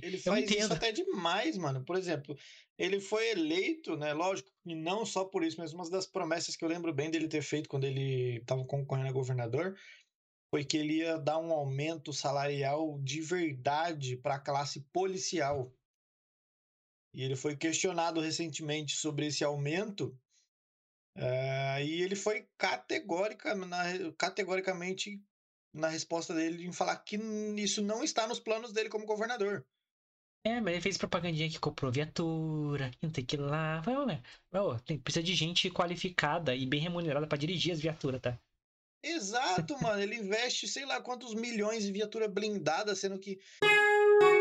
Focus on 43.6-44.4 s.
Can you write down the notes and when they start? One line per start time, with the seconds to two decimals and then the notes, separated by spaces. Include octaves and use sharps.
43.62 G#4
44.21 F#4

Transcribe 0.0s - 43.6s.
Ele faz isso até demais, mano. Por exemplo, ele foi eleito, né? Lógico, e não só por isso, mas uma das promessas que eu lembro bem dele ter feito quando ele tava concorrendo a governador foi que ele ia dar um aumento salarial de verdade para a classe policial. E ele foi questionado recentemente sobre esse aumento. Uh, e ele foi categórica, na, categoricamente na resposta dele em falar que isso não está nos planos dele como governador. É, mas ele fez propagandinha que comprou viatura, que não tem que ir lá. Oh, tem, precisa de gente qualificada e bem remunerada para dirigir as viaturas, tá? Exato, mano. Ele investe sei lá quantos milhões em viatura blindada, sendo que,